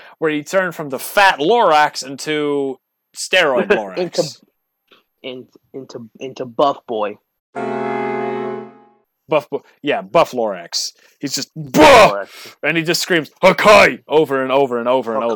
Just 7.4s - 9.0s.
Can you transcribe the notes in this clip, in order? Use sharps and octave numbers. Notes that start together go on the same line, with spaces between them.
C3 A3 B3 F4 F#4 G#4 F5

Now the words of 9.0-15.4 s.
buff, yeah, buff Lorax. He's just buff, and he just screams Hakai over and over and over and over.